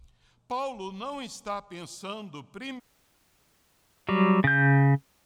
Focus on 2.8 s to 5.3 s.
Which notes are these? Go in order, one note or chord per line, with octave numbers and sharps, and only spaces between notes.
F#3 G3
C#3 G6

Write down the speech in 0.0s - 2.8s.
Paulo não está pensando